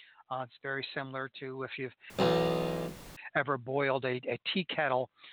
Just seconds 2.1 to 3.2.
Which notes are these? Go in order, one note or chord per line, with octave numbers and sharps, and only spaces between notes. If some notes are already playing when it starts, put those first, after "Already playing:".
B1 E2